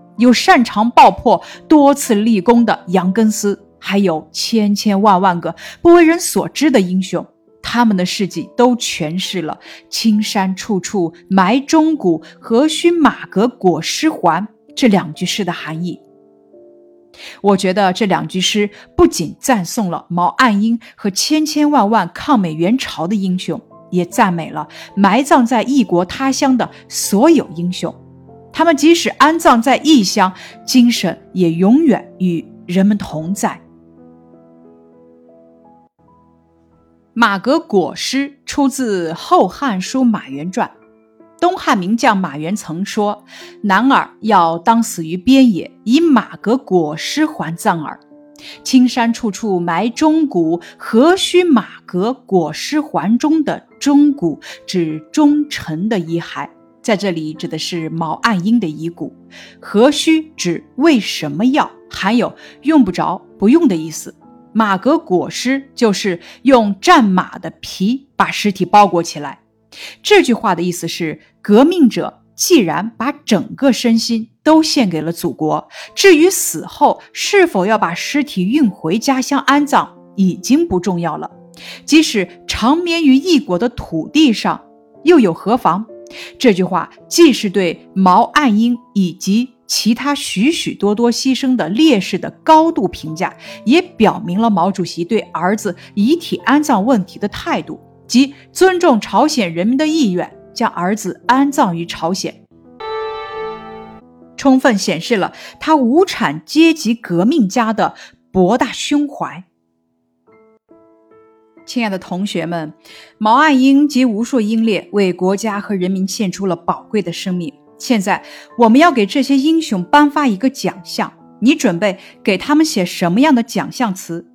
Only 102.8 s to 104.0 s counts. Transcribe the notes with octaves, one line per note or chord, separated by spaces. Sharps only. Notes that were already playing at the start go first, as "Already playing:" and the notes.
Already playing: A#2 G4 A4
A2 E3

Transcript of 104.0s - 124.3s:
充分显示了他无产阶级革命家的博大胸怀。亲爱的同学们，毛岸英及无数英烈为国家和人民献出了宝贵的生命。现在我们要给这些英雄颁发一个奖项，你准备给他们写什么样的奖项词？